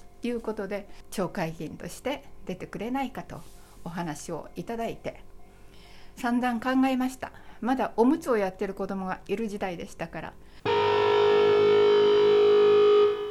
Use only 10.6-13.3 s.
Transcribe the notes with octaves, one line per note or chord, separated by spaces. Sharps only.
G#4 A#4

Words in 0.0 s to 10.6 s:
いうことで町会議員として出てくれないかとお話をいただいて。散々考えました。まだおむつをやってる子供がいる時代でしたから。